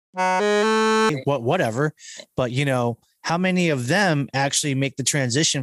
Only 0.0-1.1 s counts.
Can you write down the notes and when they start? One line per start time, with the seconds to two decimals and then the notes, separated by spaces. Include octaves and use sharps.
0.16 F#3
0.40 G#3
0.63 A3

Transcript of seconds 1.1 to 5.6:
degree. what whatever but you know how many of them actually make the transition